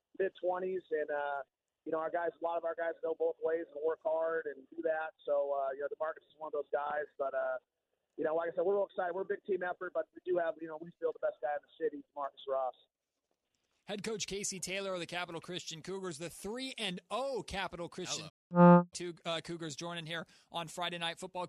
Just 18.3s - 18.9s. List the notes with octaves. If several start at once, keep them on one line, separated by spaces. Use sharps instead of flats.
F3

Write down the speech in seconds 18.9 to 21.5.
two, uh, Cougars joining here on Friday Night Football.